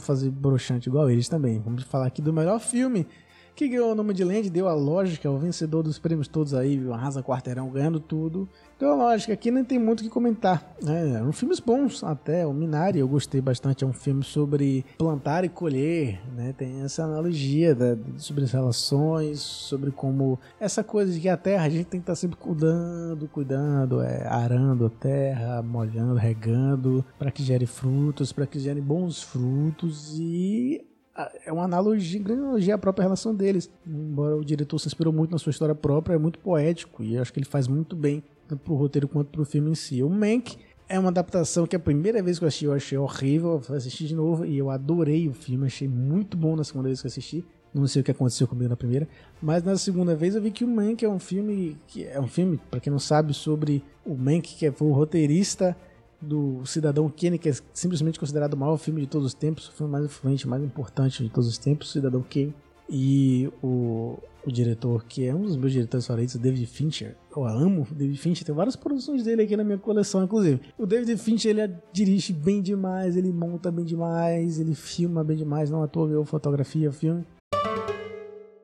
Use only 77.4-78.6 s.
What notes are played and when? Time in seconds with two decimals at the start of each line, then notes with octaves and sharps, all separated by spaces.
77.53 D5
77.64 A3
77.76 A4
77.88 G#4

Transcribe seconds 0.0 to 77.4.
fazer broxante igual eles também. Vamos falar aqui do melhor filme que ganhou o nome de Land, deu a lógica, o vencedor dos prêmios todos aí, viu? Arrasa Quarteirão ganhando tudo. Deu a lógica, aqui nem tem muito o que comentar. É, eram filmes bons até, o Minari eu gostei bastante, é um filme sobre plantar e colher, né? Tem essa analogia da, sobre as relações, sobre como essa coisa de que a terra a gente tem que estar tá sempre cuidando, cuidando, é, arando a terra, molhando, regando, para que gere frutos, para que gere bons frutos e é uma analogia, analogia à própria relação deles. Embora o diretor se inspirou muito na sua história própria, é muito poético e acho que ele faz muito bem, tanto pro roteiro quanto pro filme em si. O Mank é uma adaptação que a primeira vez que eu assisti eu achei horrível, eu assisti de novo e eu adorei o filme, achei muito bom na segunda vez que eu assisti. Não sei o que aconteceu comigo na primeira, mas na segunda vez eu vi que o Mank é um filme que é um filme, para quem não sabe, sobre o Mank que foi o roteirista do Cidadão Kane, que é simplesmente considerado o maior filme de todos os tempos, o filme mais influente, mais importante de todos os tempos, Cidadão Kane. E o, o diretor, que é um dos meus diretores favoritos, o David Fincher. Eu amo o David Fincher, tem várias produções dele aqui na minha coleção, inclusive. O David Fincher, ele dirige bem demais, ele monta bem demais, ele filma bem demais, não à toa viu fotografia, filme.